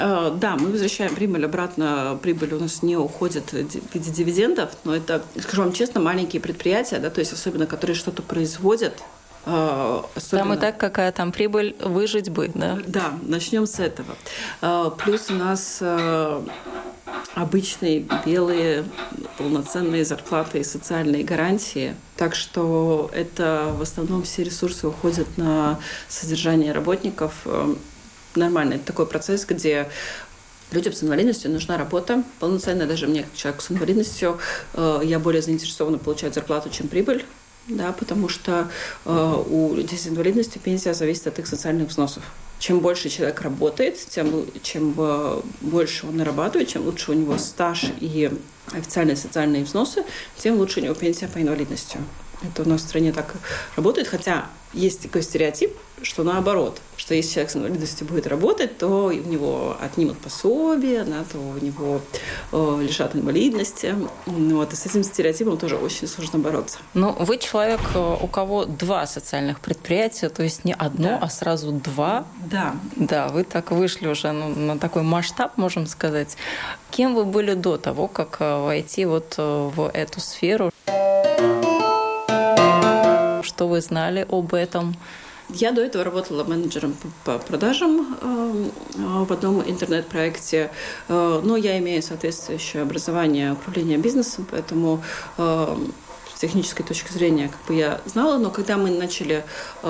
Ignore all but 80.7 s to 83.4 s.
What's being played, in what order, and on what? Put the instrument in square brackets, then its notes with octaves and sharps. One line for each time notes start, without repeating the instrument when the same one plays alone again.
[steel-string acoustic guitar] G3
D#4
A#2
E4
A4
A3
F3
A3
F3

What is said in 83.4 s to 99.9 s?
Что вы знали об этом? Я до этого работала менеджером по продажам э, в одном интернет-проекте, э, но я имею соответствующее образование управления бизнесом, поэтому э, с технической точки зрения как бы я знала, но когда мы начали